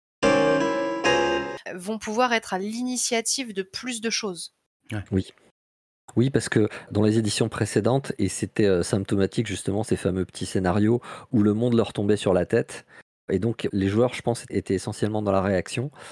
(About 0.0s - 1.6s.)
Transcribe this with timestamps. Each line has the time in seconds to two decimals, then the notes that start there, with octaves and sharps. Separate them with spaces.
0.23 F#2 D#3 C#4 C5 D5 D6
0.61 E4
1.04 C#2 B2 C5 G#5 A#5 D#6